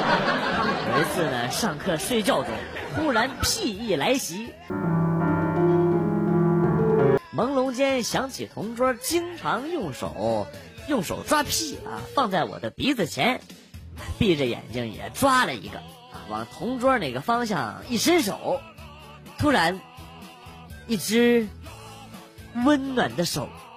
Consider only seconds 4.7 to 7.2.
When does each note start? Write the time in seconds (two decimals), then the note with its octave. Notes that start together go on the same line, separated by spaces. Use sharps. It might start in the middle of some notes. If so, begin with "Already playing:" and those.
Already playing: A1 G2 F#4
4.83 E3
5.20 G2
5.28 D#4
5.42 E4
5.55 E3 F4
5.92 G#3 E4
6.27 E3 F4
6.63 D2 F#4
6.79 A4
6.90 G#4
6.98 C#3 G4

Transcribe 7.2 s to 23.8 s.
朦胧间想起同桌经常用手用手抓屁啊，放在我的鼻子前，闭着眼睛也抓了一个啊，往同桌那个方向一伸手，突然，一只温暖的手